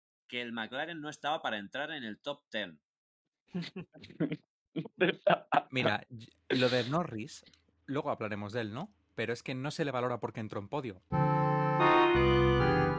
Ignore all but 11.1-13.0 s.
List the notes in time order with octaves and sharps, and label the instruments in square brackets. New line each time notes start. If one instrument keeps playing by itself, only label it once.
[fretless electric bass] D3 F3 [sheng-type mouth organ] C4 A4
[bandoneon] D#4 F#4 D#6 [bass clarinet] F4
[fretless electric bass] C2 [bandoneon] B3 [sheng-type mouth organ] D6 F#6
[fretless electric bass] F#1 E3 D4 [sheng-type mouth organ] G4 G#4 F6